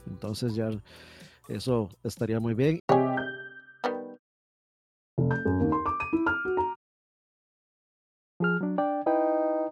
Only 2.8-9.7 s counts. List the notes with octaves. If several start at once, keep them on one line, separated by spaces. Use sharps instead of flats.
C3 G4 G#4 C#5 D#5
G6
D#3 G3 B3
F1
G6
F#2
D#2
C6
D6
D#7
E4
F6
F#4
A#5
F3 G#4 F6
F#3 D4
D4 D5 G5
D#4 E4 B4 G5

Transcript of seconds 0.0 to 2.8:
Entonces ya eso estaría muy bien.